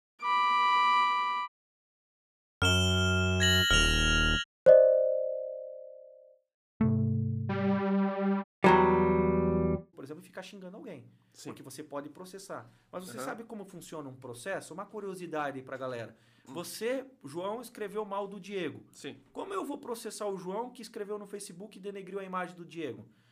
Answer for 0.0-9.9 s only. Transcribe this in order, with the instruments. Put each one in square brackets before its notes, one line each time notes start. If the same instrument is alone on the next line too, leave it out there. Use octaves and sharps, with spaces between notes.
[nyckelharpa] B5 D6
[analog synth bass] F#2 [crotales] F6 E7 G7
[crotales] G#6 A#6 F#7
[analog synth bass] D#1 [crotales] F6 F7
[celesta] C5 D5 D#5
[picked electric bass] G#2 C3 A3
[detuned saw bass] G3
[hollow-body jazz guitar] E2 F#3 G3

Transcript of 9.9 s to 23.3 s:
por exemplo, e ficar xingando alguém. Sim. Porque você pode processar. Mas você uhum. sabe como funciona um processo? Uma curiosidade para a galera. Hum. Você, João, escreveu mal do Diego. Sim. Como eu vou processar o João que escreveu no Facebook e denegriu a imagem do Diego?